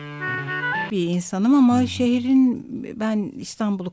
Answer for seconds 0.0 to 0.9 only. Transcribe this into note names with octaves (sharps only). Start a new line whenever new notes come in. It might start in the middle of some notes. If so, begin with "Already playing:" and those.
Already playing: D3
F#4
B2
C#3
D3 F#4
B4
E3 G3 A5